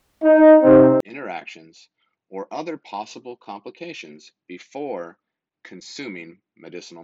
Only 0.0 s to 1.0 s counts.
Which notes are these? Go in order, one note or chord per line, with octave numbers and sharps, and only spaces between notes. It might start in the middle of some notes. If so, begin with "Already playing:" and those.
D#4
C3 C4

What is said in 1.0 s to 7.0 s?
interactions, or other possible complications before consuming medicinal